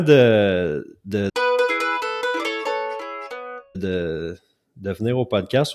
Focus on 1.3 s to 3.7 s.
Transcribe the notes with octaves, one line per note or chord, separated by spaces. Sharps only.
B3 B4
B4
E4 G#4
B4
B3 A4
B4
E4 G#4
D5
A4 C#5
B3 A4 C#5
E4 G#4
B3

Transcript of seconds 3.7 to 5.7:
de, de venir au podcast